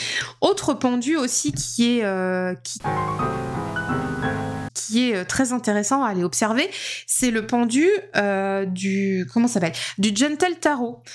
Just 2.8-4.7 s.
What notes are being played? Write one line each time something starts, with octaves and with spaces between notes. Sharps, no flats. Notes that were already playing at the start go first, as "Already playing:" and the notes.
G#2 D#3 F#3 G#5
C6
C#6
C2 C3 F#3 A3 C4 D#6
G#2 E3 G#3
F#6
E2 C3 D#3 G#3 E6
G#2 D#3 A3 C4 G#6